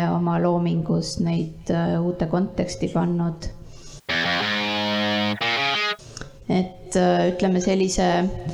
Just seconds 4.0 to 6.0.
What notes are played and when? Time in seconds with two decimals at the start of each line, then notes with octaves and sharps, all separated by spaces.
4.09 E2
4.25 F2
4.42 G#2
5.42 A#2
5.58 C#3
5.74 G#3